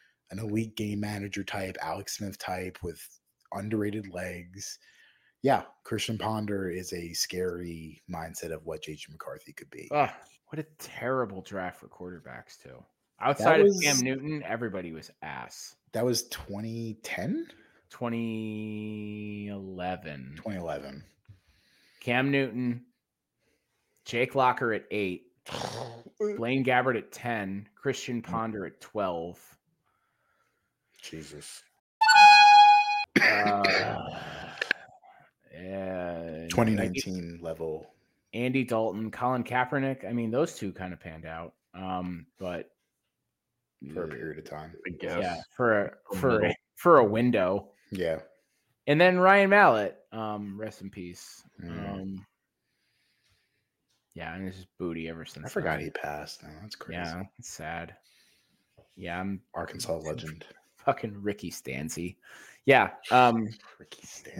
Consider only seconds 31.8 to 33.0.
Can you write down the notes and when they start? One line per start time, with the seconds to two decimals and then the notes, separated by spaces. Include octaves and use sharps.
32.01 A5
32.08 F#6
32.14 G#5